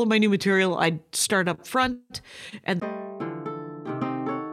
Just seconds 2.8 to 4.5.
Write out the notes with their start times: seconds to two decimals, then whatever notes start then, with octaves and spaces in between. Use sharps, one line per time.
2.81 G3 A3 C5 D#5
3.20 D3 E3 F3
3.46 A4
3.85 C3 D#3 G4
4.01 C4 D#4 G4 D#5
4.26 A4 C#5 F#5